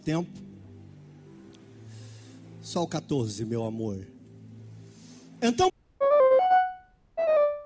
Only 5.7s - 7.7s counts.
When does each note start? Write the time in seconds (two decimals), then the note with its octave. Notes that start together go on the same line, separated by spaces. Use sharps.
6.00 C#5
6.11 D5
6.20 C5
6.30 C5
6.39 F#5
6.50 F#5
7.17 E5
7.27 D#5
7.37 D5